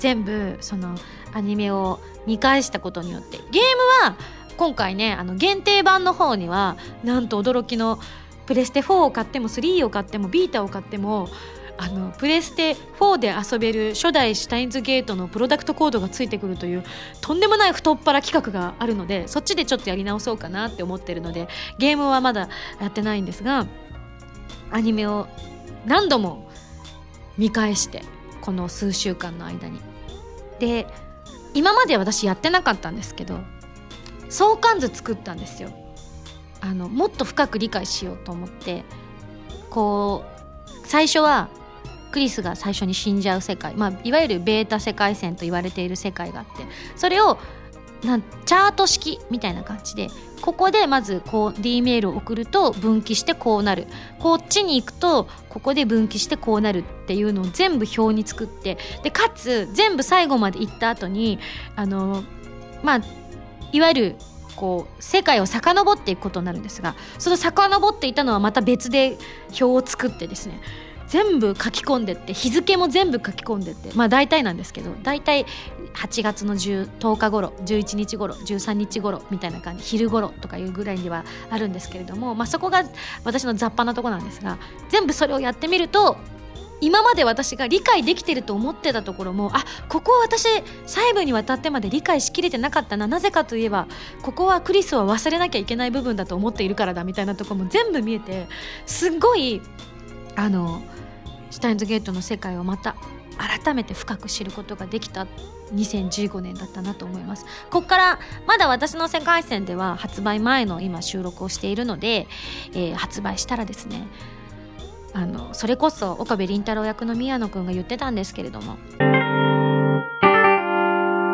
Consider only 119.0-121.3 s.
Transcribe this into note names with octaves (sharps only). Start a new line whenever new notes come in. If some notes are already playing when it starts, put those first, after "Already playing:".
Already playing: D3 G3 C4
C5
A#4
G3 D4 G4
A4
G4
F4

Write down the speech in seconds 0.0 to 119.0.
全部そのアニメを見返したことによってゲームは今回ねあの限定版の方にはなんと驚きの プレステ4を買っても3を買ってもビータを買っても あのプレステ4で遊べる初代シュタインズゲートのプロダクトコードがついてくるという とんでもない太っ腹企画があるのでそっちでちょっとやり直そうかなって思ってるのでゲームはまだやってないんですがアニメを何度も見返してこの数週間の間に。で今まで私やってなかったんですけど相関図作ったんですよ。あのもっと深く理解しようと思ってこう最初はクリスが最初に死んじゃう世界、まあ、いわゆるベータ世界線と言われている世界があってそれをなんチャート式みたいな感じで ここでまずこう D メールを送ると分岐してこうなる。こっちに行くとここで分岐してこうなるっていうのを全部表に作ってでかつ全部最後まで行った後にあのまあいわゆるこう世界を遡っていくことになるんですがその遡っていたのはまた別で表を作ってですね全部書き込んでって日付も全部書き込んでってまあ大体なんですけど大体 8月の 10, 10日頃11日頃13日頃みたいな感じ昼頃とかいうぐらいにはあるんですけれども、まあ、そこが 私の雑把なとこなんですが全部それをやってみると今まで私が理解できてると思ってたところもあここは私細部にわたってまで理解しきれてなかったな。なぜかといえばここはクリスは忘れなきゃいけない部分だと思っているからだみたいなとこも全部見えてすっごいあのシュタインズゲートの世界をまた改めて深く知ることができた。2015年だったなと思います。ここからまだ私の世界線では発売前の今収録をしているので、えー、発売したらですねあのそれこそ岡部倫太郎役の宮野くんが言ってたんですけれども